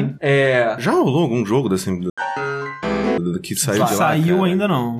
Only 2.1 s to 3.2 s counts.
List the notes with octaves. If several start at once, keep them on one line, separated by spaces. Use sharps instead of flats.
C#5 G5 A5 A#5 F#6 G6
C#3
C6 B6
C2 E3 G#3 G4 A5
A3 B3 C4 E4 F#4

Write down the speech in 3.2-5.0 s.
que saiu de lá? Saiu cara? ainda não.